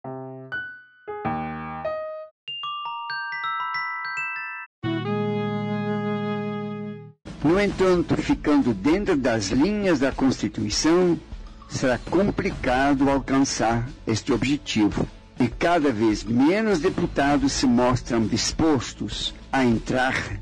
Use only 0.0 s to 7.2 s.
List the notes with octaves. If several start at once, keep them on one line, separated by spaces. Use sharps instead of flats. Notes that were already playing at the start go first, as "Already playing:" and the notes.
C3
F#6
G#4
D#2
D#5
F7
D6
A#5
G6
B6
E6
B5
B6
G6
E7
A6
A#2 D#3 G3 E4 F#4
G#3 G#4